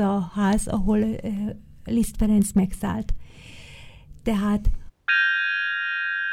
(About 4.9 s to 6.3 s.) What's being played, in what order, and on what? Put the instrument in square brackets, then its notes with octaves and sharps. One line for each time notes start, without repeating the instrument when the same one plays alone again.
[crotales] F6 G6 G#6 A#6 D#7 F7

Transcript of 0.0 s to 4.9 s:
a ház, ahol Liszt Ferenc megszállt. Tehát